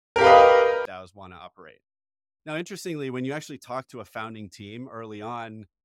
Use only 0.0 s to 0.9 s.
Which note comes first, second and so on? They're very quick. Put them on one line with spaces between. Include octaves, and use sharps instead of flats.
A#4 G4 F5 B4 D#5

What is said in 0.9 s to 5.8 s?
DAOs want to operate. Now, interestingly, when you actually talk to a founding team early on,